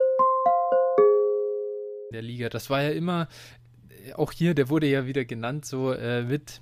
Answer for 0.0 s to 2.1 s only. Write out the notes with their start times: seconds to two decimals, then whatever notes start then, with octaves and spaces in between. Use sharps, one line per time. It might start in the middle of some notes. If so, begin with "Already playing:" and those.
Already playing: C5
0.19 C6
0.46 F5
0.72 C5
0.98 G#4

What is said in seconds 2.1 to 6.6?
der Liga. Das war ja immer auch hier, der wurde ja wieder genannt, so äh, mit,